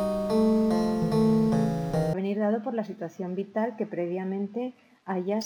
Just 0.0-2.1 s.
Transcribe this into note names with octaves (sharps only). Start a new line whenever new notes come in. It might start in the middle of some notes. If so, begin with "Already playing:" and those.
Already playing: G3 D#4 F#4
A3
F3
E3
D#3 A3
C#3 E3
D#3 E3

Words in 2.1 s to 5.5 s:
venir dado por la situación vital que previamente hayas